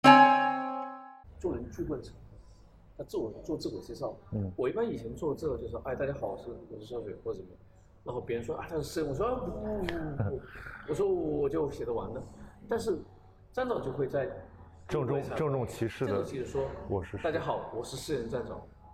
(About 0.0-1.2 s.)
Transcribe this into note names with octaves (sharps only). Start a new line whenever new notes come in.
C4 C#5 G#5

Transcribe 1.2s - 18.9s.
众人聚会的时候，他自我做自我介绍。嗯，我一般以前做这个就是，哎，大家好，我是我是肖雪或者什么，然后别人说啊他是诗人，我说不不不，我说我就写的完了，但是张枣就会在。郑重郑重其事的说，我是大家好，我是诗人站长。